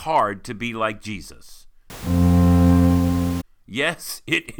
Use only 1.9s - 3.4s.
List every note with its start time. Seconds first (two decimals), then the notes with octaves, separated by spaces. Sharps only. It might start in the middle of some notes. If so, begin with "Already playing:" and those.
2.06 F2 C4